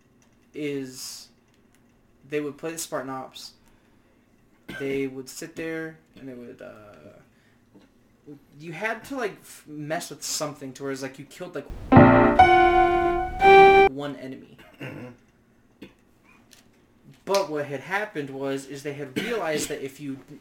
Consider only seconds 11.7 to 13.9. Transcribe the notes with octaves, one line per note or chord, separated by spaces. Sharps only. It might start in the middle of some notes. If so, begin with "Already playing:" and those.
A#1 C4
F4 F#5
G4 G5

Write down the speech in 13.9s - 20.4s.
one enemy. But what had happened was is they had realized that if you